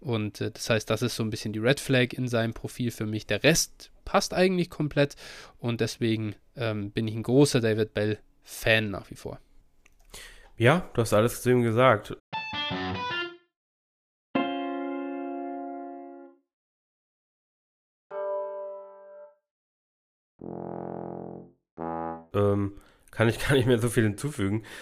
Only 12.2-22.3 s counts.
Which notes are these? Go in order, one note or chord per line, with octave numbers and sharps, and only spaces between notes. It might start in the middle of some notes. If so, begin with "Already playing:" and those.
A5
D4
F#2
B4
F4
C#4 F4 C5
G3 A4
F1
E2